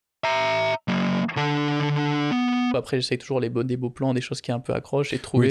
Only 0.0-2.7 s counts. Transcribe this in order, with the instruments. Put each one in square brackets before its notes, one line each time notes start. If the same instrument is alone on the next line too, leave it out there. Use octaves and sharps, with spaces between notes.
[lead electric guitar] E5 A#5
F#3 A#3
D3 D4
B3